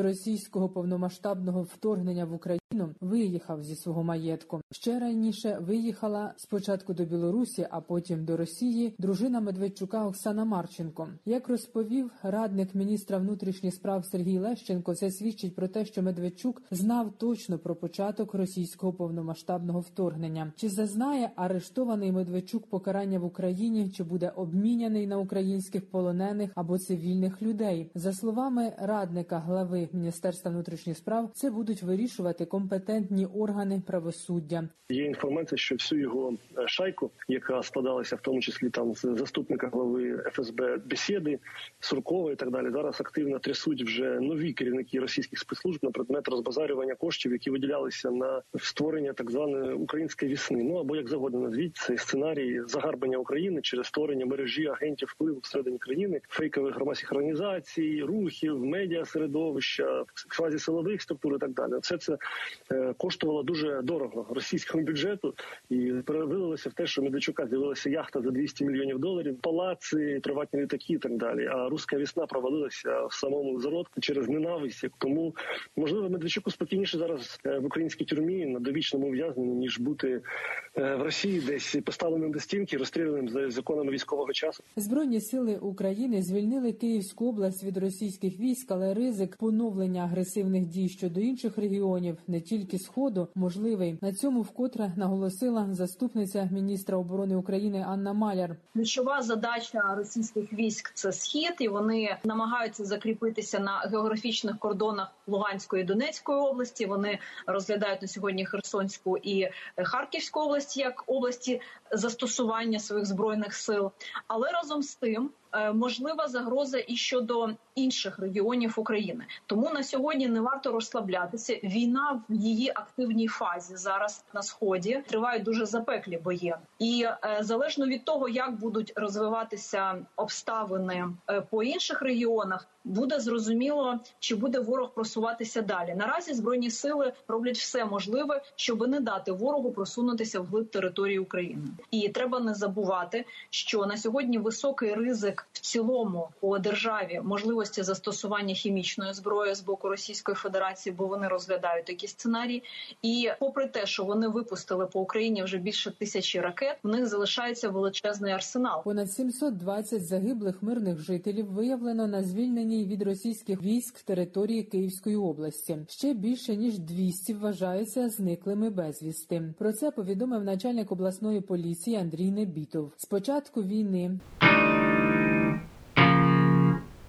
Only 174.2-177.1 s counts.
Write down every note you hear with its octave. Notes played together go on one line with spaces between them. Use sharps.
D3 E3 G3 A3 D4 D#4
C#3 F3 A#3